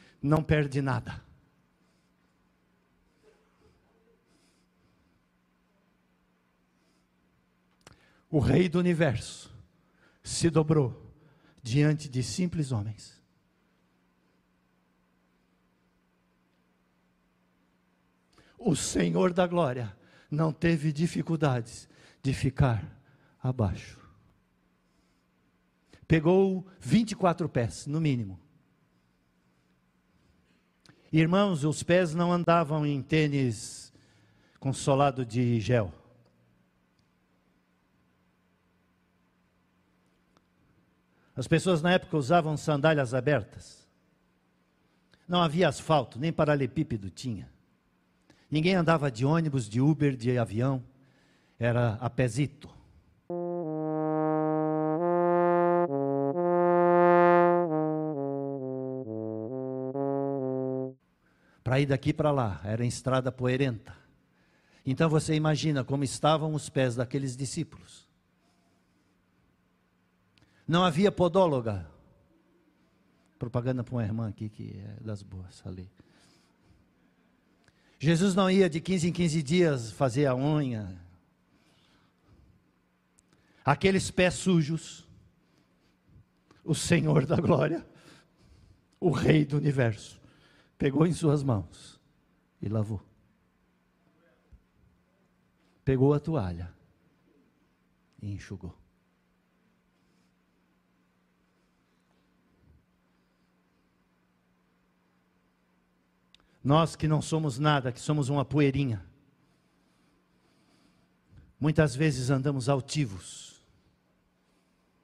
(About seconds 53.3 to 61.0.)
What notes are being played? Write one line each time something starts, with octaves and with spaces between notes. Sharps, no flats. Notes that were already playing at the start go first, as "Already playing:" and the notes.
Already playing: F3
D#3
F3
C#3
F3
D#3
C#3
C3
A2
C3
C#3
C3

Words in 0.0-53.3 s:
não perde nada. O Rei do universo se dobrou diante de simples homens. O Senhor da glória não teve dificuldades de ficar abaixo. Pegou 24 pés, no mínimo. Irmãos, os pés não andavam em tênis consolado de gel. As pessoas na época usavam sandálias abertas. Não havia asfalto, nem paralelepípedo tinha. Ninguém andava de ônibus, de Uber, de avião. Era a pezito.